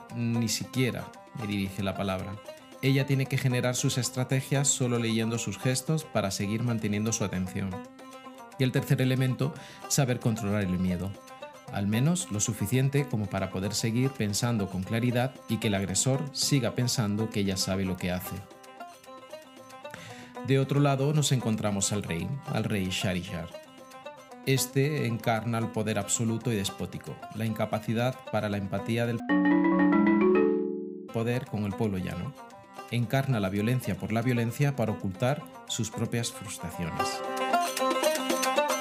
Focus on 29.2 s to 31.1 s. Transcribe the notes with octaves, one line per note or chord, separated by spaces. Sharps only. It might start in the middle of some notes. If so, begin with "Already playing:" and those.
Already playing: B3
F#3 D4
D4
F#3 E4
E4
F#3
D4
G#3 E4
E4
G#3
F#4
D4 A4